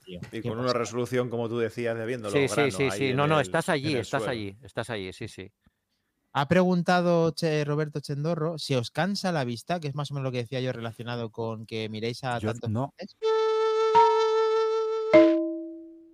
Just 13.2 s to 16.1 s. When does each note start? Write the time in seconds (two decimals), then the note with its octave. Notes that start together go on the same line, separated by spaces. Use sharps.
13.22 A4
13.95 A#5
15.13 E4 D#5